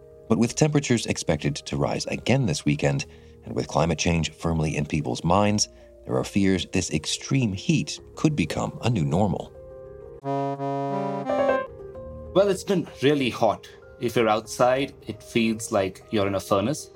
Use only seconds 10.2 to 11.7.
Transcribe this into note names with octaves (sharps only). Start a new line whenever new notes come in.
C#3
C#3
G3
C4 D5
C#5
C5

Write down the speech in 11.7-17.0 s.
Well, it's been really hot. If you're outside, it feels like you're in a furnace.